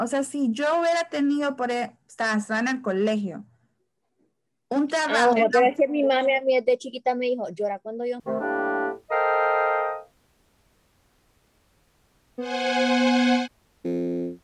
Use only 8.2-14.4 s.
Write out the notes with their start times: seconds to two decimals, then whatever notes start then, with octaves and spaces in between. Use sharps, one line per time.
8.26 C3 D#3 A3
8.40 A2 G3 A#3 D4 G4
9.11 A4 A#4 C5 D#5 F5 G5
12.38 B3 C5 F#5 G#5
13.84 F2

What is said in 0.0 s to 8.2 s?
O sea, si yo hubiera tenido por... e- estaba en el colegio. Un Ah, trabajo... bueno, pero es que mi mami a mí desde chiquita me dijo, llora cuando yo